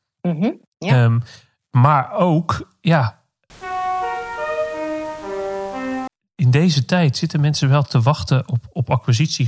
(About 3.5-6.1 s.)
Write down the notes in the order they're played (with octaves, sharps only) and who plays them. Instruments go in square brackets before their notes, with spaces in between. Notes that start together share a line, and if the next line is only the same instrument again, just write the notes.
[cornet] F#4
A#4
D#5
D#4
G3
C4